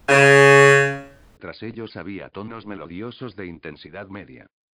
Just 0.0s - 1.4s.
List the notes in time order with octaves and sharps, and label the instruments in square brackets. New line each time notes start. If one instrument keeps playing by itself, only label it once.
[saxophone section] C#3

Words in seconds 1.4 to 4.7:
tras ellos había tonos melodiosos de intensidad media.